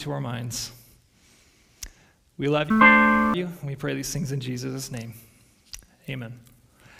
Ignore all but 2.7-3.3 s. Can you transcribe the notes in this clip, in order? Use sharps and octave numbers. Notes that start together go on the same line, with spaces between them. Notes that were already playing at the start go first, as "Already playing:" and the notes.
Already playing: A3
D4 C5